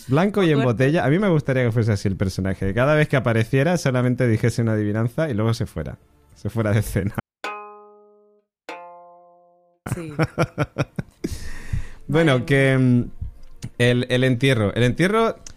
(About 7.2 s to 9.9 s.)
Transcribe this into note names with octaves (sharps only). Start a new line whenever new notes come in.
G#3
F3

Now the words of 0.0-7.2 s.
Blanco y en botella. A mí me gustaría que fuese así el personaje. Cada vez que apareciera solamente dijese una adivinanza y luego se fuera. Se fuera de escena.